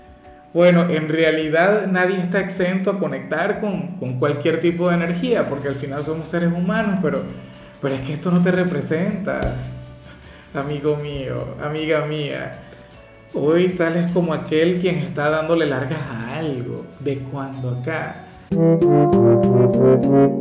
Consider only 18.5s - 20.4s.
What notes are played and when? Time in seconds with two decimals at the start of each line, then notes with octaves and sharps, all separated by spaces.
18.52 E3 G3
18.82 D3 F4
19.12 A#2 G3
19.43 B2 G3
19.73 C3 A#3
20.03 C#3 C#4